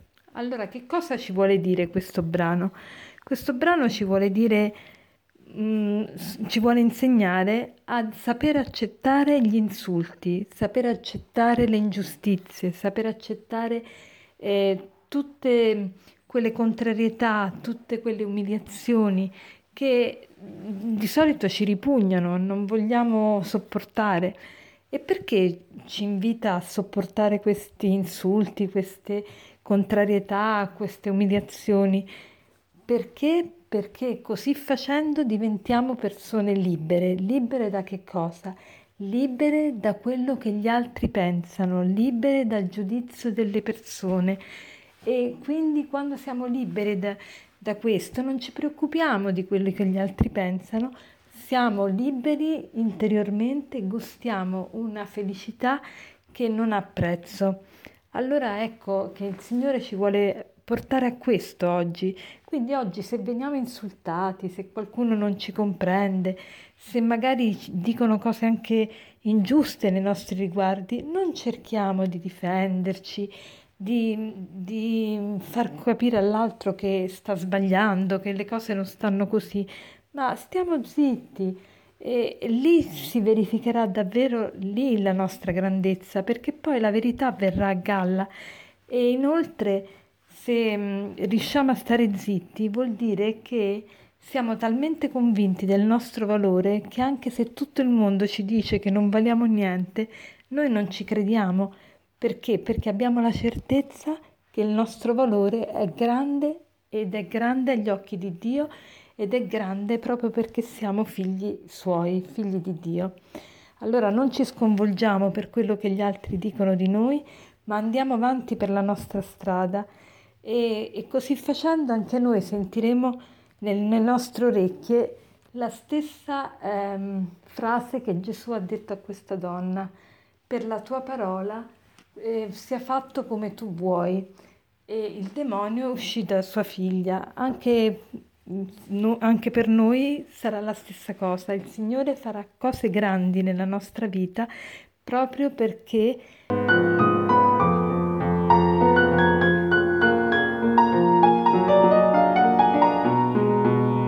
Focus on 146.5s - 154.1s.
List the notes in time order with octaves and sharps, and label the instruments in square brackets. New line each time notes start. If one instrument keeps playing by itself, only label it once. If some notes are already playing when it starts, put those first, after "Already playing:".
Already playing: [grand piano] G#2 B3
F3 F#6
G#2 D#6
B3 B5
F2 D6
F2
F2
F2 A#5
B3
F#6
F2
G#6
F3 G#6
F3 F#6
A#3 F#6
A#3 G#6
A#3
A#5
F3
A#3 G#5
A#5
F#3
D5
F#3
D#5
D4 F5
F#5
A#3
G#5
D4
A#5
B2
G#3
B2